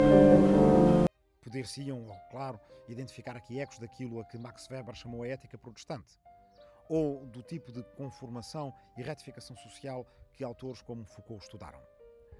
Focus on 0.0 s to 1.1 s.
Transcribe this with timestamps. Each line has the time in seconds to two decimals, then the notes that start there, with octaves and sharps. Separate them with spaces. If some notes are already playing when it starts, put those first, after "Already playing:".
Already playing: G#2 D3 C5
0.11 G3 D5
0.32 D#3 C5
0.53 D2
0.74 F3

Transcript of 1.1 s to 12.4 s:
Poder-se-iam, claro, identificar aqui ecos daquilo a que Max Weber chamou a ética protestante ou do tipo de conformação e retificação social que autores como Foucault estudaram.